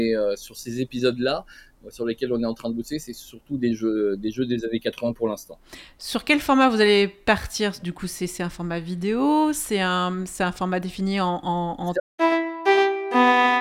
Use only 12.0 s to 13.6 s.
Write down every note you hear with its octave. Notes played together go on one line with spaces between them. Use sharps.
E4
G4
B3